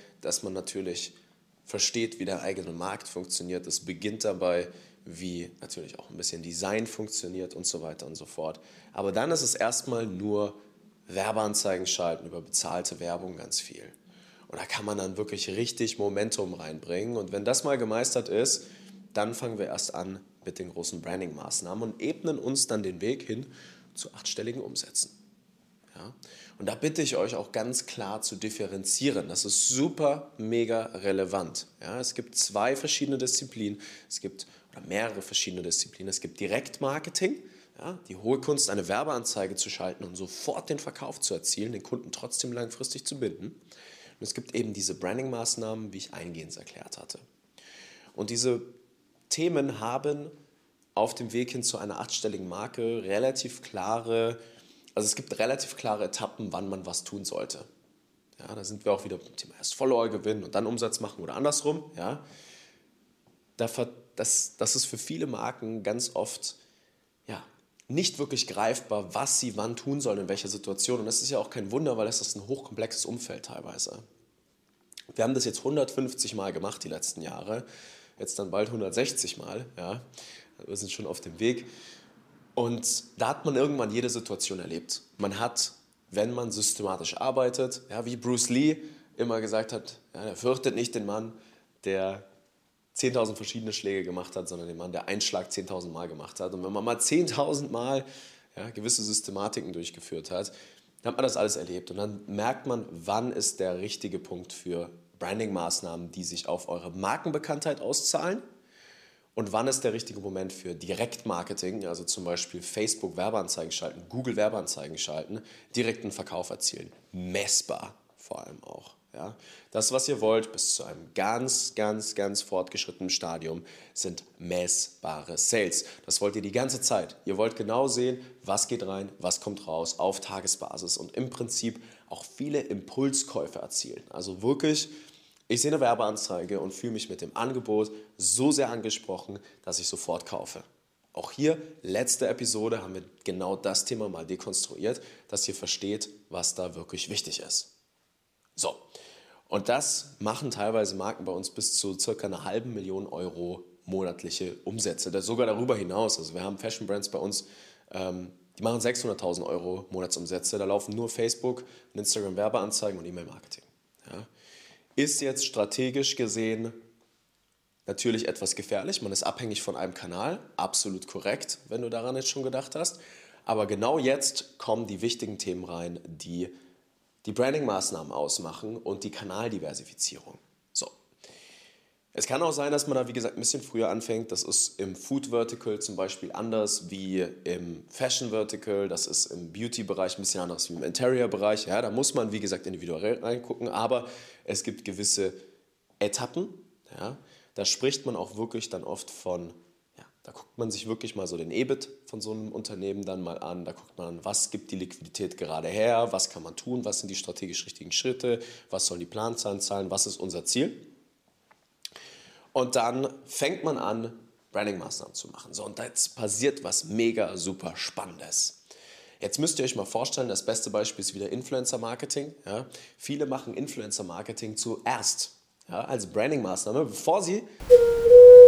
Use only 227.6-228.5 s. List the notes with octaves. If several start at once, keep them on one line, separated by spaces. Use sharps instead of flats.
B4
A#4
B4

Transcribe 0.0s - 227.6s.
dass man natürlich versteht, wie der eigene Markt funktioniert. Es beginnt dabei, wie natürlich auch ein bisschen Design funktioniert und so weiter und so fort. Aber dann ist es erstmal nur Werbeanzeigen schalten über bezahlte Werbung ganz viel. Und da kann man dann wirklich richtig Momentum reinbringen. Und wenn das mal gemeistert ist, dann fangen wir erst an mit den großen Branding-Maßnahmen und ebnen uns dann den Weg hin zu achtstelligen Umsätzen. Ja? Und da bitte ich euch auch ganz klar zu differenzieren. Das ist super, mega relevant. Ja? Es gibt zwei verschiedene Disziplinen. Es gibt oder mehrere verschiedene Disziplinen. Es gibt Direktmarketing. Ja, die hohe Kunst, eine Werbeanzeige zu schalten und sofort den Verkauf zu erzielen, den Kunden trotzdem langfristig zu binden. Und es gibt eben diese Branding-Maßnahmen, wie ich eingehend erklärt hatte. Und diese Themen haben auf dem Weg hin zu einer achtstelligen Marke relativ klare, also es gibt relativ klare Etappen, wann man was tun sollte. Ja, da sind wir auch wieder beim Thema erst Follower gewinnen und dann Umsatz machen oder andersrum. Ja. Das, das ist für viele Marken ganz oft nicht wirklich greifbar, was sie wann tun sollen, in welcher Situation. Und das ist ja auch kein Wunder, weil das ist ein hochkomplexes Umfeld teilweise. Wir haben das jetzt 150 Mal gemacht die letzten Jahre, jetzt dann bald 160 Mal. Ja. Wir sind schon auf dem Weg. Und da hat man irgendwann jede Situation erlebt. Man hat, wenn man systematisch arbeitet, ja, wie Bruce Lee immer gesagt hat, ja, er fürchtet nicht den Mann, der 10.000 verschiedene Schläge gemacht hat, sondern den Mann, der einen Schlag 10.000 Mal gemacht hat. Und wenn man mal 10.000 Mal ja, gewisse Systematiken durchgeführt hat, dann hat man das alles erlebt. Und dann merkt man, wann ist der richtige Punkt für Branding-Maßnahmen, die sich auf eure Markenbekanntheit auszahlen und wann ist der richtige Moment für Direktmarketing, also zum Beispiel Facebook Werbeanzeigen schalten, Google Werbeanzeigen schalten, direkten Verkauf erzielen. Messbar vor allem auch. Ja. Das, was ihr wollt, bis zu einem ganz, ganz, ganz fortgeschrittenen Stadium, sind messbare Sales. Das wollt ihr die ganze Zeit. Ihr wollt genau sehen, was geht rein, was kommt raus auf Tagesbasis und im Prinzip auch viele Impulskäufe erzielen. Also wirklich, ich sehe eine Werbeanzeige und fühle mich mit dem Angebot so sehr angesprochen, dass ich sofort kaufe. Auch hier, letzte Episode, haben wir genau das Thema mal dekonstruiert, dass ihr versteht, was da wirklich wichtig ist. So, und das machen teilweise Marken bei uns bis zu circa einer halben Million Euro monatliche Umsätze, das sogar darüber hinaus. Also wir haben Fashion Brands bei uns, ähm, die machen 600.000 Euro Monatsumsätze, da laufen nur Facebook und Instagram Werbeanzeigen und E-Mail-Marketing. Ja. Ist jetzt strategisch gesehen natürlich etwas gefährlich, man ist abhängig von einem Kanal, absolut korrekt, wenn du daran jetzt schon gedacht hast. Aber genau jetzt kommen die wichtigen Themen rein, die die Branding-Maßnahmen ausmachen und die Kanaldiversifizierung. So. Es kann auch sein, dass man da, wie gesagt, ein bisschen früher anfängt. Das ist im Food Vertical zum Beispiel anders wie im Fashion Vertical. Das ist im Beauty-Bereich ein bisschen anders wie im Interior-Bereich. Ja, da muss man, wie gesagt, individuell reingucken. Aber es gibt gewisse Etappen. Ja, da spricht man auch wirklich dann oft von da guckt man sich wirklich mal so den EBIT von so einem Unternehmen dann mal an. Da guckt man an, was gibt die Liquidität gerade her, was kann man tun, was sind die strategisch richtigen Schritte, was sollen die Planzahlen zahlen, was ist unser Ziel. Und dann fängt man an, Branding-Maßnahmen zu machen. So, und jetzt passiert was mega super Spannendes. Jetzt müsst ihr euch mal vorstellen, das beste Beispiel ist wieder Influencer-Marketing. Ja. Viele machen Influencer-Marketing zuerst ja, als Branding-Maßnahme, bevor sie